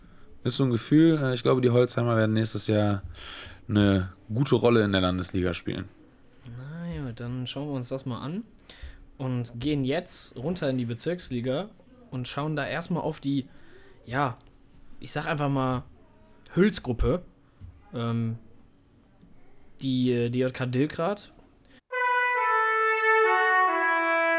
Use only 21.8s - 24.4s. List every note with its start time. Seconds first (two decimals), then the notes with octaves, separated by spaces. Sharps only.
21.93 B4
22.36 A4
23.24 F#4
23.67 E4